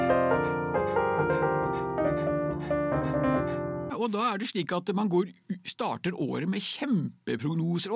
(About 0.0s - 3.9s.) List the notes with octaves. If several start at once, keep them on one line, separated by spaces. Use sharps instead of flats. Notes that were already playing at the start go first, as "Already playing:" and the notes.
Already playing: F2 C3 F3 D5 F5
C5 D#5
F2 D3 F3 A#4 D5
G2 F3 G#4 C5
G4 A#4
D#2 D3 F3 A#4
C5
G4 A#4
C2 C3 F3
D#4
D#2 D3 F3 D4
D4
D2 D3 F3
D4
D2 C3 D#3 C4 D#4
C4
D4
C4
F2 C3 F3 D4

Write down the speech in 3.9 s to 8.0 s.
og Da er det slik at man går, starter året med kjempeprognoser.